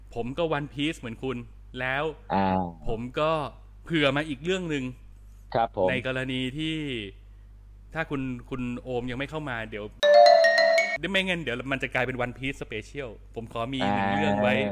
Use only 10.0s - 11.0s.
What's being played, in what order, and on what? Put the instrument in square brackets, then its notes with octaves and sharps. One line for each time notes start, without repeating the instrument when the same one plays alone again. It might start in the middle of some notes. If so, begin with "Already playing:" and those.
[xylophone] D5
F5
E5
A#6
E5
C#7